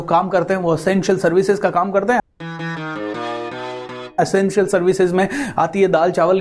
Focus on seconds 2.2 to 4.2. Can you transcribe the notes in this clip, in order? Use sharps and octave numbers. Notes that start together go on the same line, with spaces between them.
E3
E3
D#3
G#2
A#2
B2
B2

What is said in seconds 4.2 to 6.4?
असेंशियल सर्विसेज़ में आती है दाल, चावल,